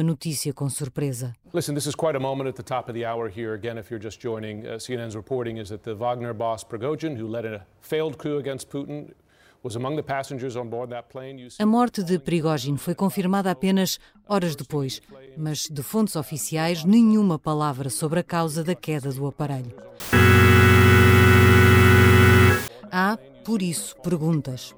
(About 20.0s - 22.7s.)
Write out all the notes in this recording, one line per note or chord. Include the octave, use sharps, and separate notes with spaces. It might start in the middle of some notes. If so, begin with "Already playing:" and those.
F#2 A#2 B3 F#4 G#4 E6